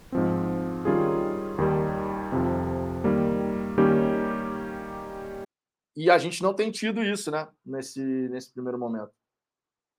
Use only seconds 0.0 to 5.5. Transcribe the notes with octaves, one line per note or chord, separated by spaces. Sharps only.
G#2 F3 C4
D#3 G3 C#4 F4 G#4
D#2 D#3 G3
F2 C3 F3
D#3 G3 A#3
D#3 G3 A#3 C#4 G4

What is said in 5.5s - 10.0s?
E a gente não tem tido isso, né, nesse, nesse primeiro momento.